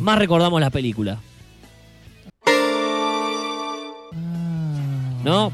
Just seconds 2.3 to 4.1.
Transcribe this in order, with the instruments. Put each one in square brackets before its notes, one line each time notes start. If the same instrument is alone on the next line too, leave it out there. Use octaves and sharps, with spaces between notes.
[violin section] A3 D6 [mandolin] D4 [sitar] A#4 [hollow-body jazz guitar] C5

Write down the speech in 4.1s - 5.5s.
¿No?